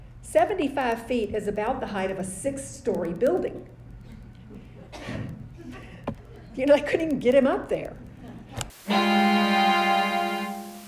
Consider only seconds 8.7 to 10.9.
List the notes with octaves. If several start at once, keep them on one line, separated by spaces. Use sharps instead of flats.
G3 G#3 F4 G5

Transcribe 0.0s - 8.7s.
75 feet is about the height of a six story building. You know, they couldn't even get him up there.